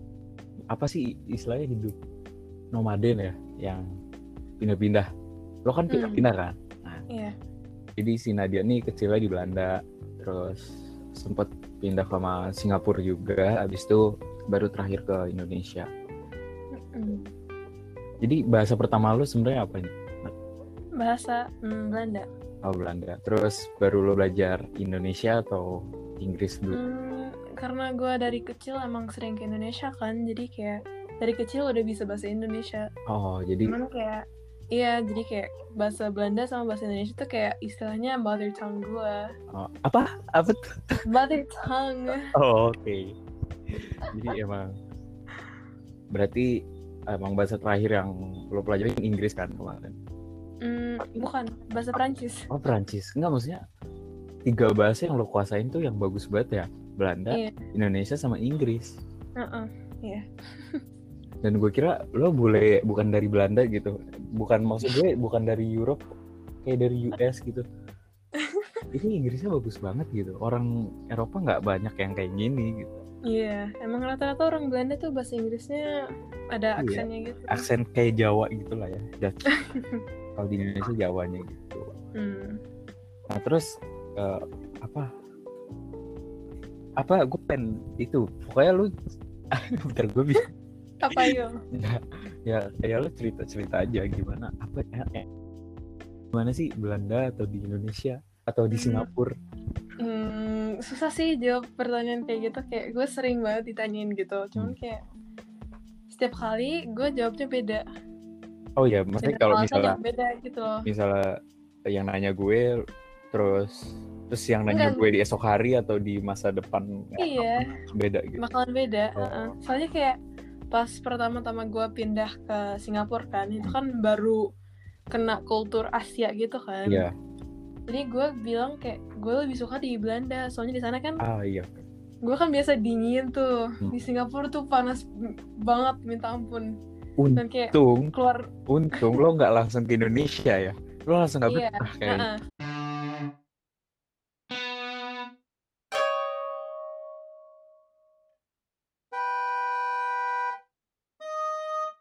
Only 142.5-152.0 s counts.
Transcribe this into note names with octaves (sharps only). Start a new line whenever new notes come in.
D3
B3
C#5 D#5 G5
B4 G5
D#5 D#6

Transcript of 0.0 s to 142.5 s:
apa sih istilahnya hidup nomaden ya yang pindah-pindah. Lo kan Hmm. pindah-pindah kan? Iya. jadi si Nadia nih kecilnya di Belanda terus sempat pindah ke Ma- Singapura juga abis itu baru terakhir ke Indonesia Mm. jadi bahasa pertama lu sebenarnya apa nih Bahasa mm, Belanda. oh Belanda terus baru lo belajar Indonesia atau Inggris dulu Hmm, karena gue dari kecil emang sering ke Indonesia kan, jadi kayak dari kecil udah bisa bahasa Indonesia. oh jadi Cuman kayak Iya, jadi kayak bahasa Belanda sama bahasa Indonesia tuh kayak istilahnya mother tongue gue. oh, apa apa tuh? Mother tongue. oh oke jadi emang berarti emang bahasa terakhir yang lo pelajarin Inggris kan kemarin Hmm, bukan, bahasa Prancis. Oh Perancis, enggak maksudnya tiga bahasa yang lo kuasain tuh yang bagus banget ya Belanda, Iya. Indonesia sama Inggris. Heeh. Iya. Dan gue kira lo boleh bukan dari Belanda gitu, bukan maksud gue bukan dari Europe, kayak dari US gitu. Ini Inggrisnya bagus banget gitu. Orang Eropa nggak banyak yang kayak gini gitu. Iya, emang rata-rata orang Belanda tuh bahasa Inggrisnya ada Iya. aksennya gitu. Aksen kayak Jawa gitu lah ya. Kalau di Indonesia Jawanya gitu. Hmm. Nah terus eh, apa? Apa gue pengen itu pokoknya lu bentar gue bisa Apa yo? ya ya ya lu cerita cerita aja gimana apa ya, ya. gimana sih Belanda atau di Indonesia atau di Hmm. Singapura Hmm, susah sih jawab pertanyaan kayak gitu. Kayak gue sering banget ditanyain gitu. Cuman kayak setiap kali gue jawabnya beda. Oh ya maksudnya kalau misalnya beda gitu loh. misalnya yang nanya gue terus terus yang nanya Enggak. gue di esok hari atau di masa depan ya, Iya, beda gitu bakalan beda. Oh. heeh. Soalnya kayak pas pertama-tama gue pindah ke Singapura kan, itu kan baru kena kultur Asia gitu kan. iya Jadi gue bilang kayak gue lebih suka di Belanda. Soalnya di sana kan ah iya gue kan biasa dingin tuh. Hmm. Di Singapura tuh panas banget minta ampun. Dan kayak untung keluar untung lo nggak langsung ke Indonesia ya lo langsung nggak Iya, betah kayak Heeh.